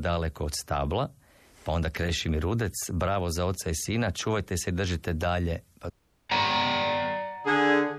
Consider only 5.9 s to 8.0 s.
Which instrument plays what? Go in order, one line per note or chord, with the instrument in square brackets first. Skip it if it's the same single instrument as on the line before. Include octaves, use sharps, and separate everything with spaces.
[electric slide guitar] D5 F#5 A#5
[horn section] D3 G#4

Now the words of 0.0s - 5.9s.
daleko od stabla. Pa onda Krešimir Rudec, bravo za oca i sina, čuvajte se i držite dalje. Pa